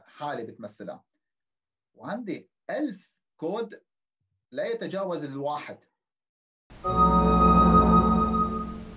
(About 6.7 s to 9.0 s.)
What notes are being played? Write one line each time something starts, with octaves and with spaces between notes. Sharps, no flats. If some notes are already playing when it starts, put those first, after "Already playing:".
B1 F2 F#3 A3 D#6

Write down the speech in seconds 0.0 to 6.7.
حالة بتمثلها. وعندي 1000 كود لا يتجاوز الواحد.